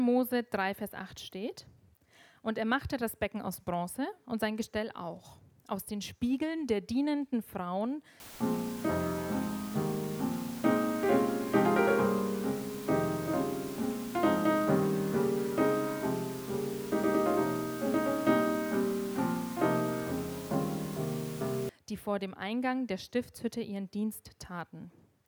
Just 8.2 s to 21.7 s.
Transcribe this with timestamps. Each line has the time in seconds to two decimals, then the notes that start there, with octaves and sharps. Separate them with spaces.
8.40 A#2 F3 G#3 C4
8.84 F2 C3 G3 D#4
9.30 G#2 F3 C4
9.74 G#2 D#3 G3 A#3
10.19 A#2 F3 C4
10.64 A#2 G#3 C4 D#4
11.03 G4
11.09 A#2 G#3 C4 C#4 F4
11.53 G#2 F3 C4 D#4 G4
11.65 F4 G#4
11.76 G4 A#4
11.87 A#4 C#5
11.98 G2 G3 A#3 G#4 C5
12.43 C#3 G#3 C4
12.88 F2 C3 D#3 G#3 C4 D#4 G4
13.27 D#4
13.33 C#3 G3 C4 C#4 F4
13.78 A#2 G#3 C4
14.15 F4
14.23 G#2 F3 C4 D#4
14.45 D#4
14.68 G2 D#3 G3 C4 C#4
15.13 C#3 G3 A#3
15.57 C#3 G#3 C4 D#4
16.02 C3 F3 G#3 C4
16.47 C#3 G3 A#3
16.92 G#2 G3 A#3 D#4 G4
17.03 D#4 G4
17.14 D#4 G4
17.26 C#4 F4
17.37 C3 F3 A#3 D#4
17.81 A#2 G#3 C4 C#4
17.94 D#4
18.06 C#4
18.27 A#2 G3 C4 D#4
18.71 A#2 G3 C4
19.16 A#2 F3 C4
19.57 F4
19.61 C3 F3 A#3 D#4
20.06 F2 C#3 G#3 C4
20.51 G2 D#3 G#3 C4 C#4 F4
20.96 C3 D#3 A#3
21.41 C3 G3 A#3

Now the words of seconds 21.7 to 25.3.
die vor dem Eingang der Stiftshütte ihren Dienst taten.